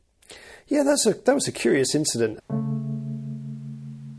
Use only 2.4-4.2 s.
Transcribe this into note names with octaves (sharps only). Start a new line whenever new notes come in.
C#3 A3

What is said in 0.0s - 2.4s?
Yeah, that's a that was a curious incident.